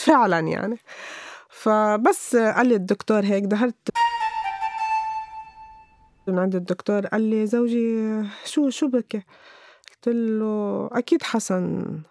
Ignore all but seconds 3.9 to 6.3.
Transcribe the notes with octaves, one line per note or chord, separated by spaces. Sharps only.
A#5
A5
G5
A5
A5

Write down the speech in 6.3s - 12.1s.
من عند الدكتور قال لي زوجي شو شو بكي؟ قلت له أكيد حسن